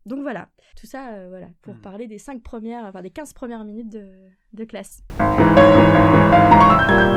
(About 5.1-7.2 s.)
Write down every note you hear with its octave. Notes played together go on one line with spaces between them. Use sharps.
G#1
G#2 E3
G#1 C#5
G#2 E3
G#1
G#2 E3
G#1 F5
G#2 E3 A#5
C#6
C2 E6
G6
A#2 G3 A#3 G#6
G6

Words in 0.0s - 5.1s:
Donc voilà, tout ça euh, voilà, pour Mhm. parler des 5 premières, enfin des 15 premières minutes de, de classe.